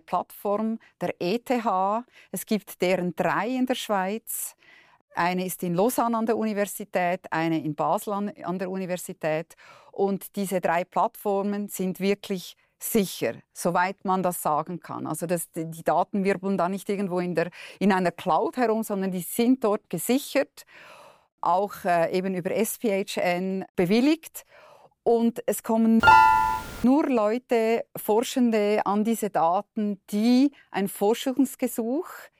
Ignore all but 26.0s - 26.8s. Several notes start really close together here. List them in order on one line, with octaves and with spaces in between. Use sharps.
F6 A5 B5